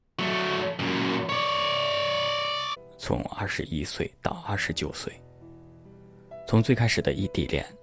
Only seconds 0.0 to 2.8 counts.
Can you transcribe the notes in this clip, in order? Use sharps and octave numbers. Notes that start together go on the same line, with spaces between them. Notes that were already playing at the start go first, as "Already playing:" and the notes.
F#3 A3
F#2 A#2
C#5 D5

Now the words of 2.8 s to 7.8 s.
从二十一岁到二十九岁。从最开始的异地恋，